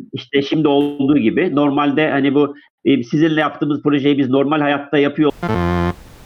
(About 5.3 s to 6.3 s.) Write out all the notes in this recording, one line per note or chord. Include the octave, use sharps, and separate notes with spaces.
F3
A2
F2